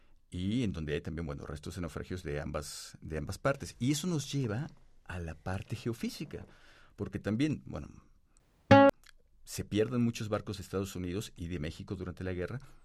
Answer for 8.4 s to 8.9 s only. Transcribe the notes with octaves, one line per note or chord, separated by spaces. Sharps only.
C#4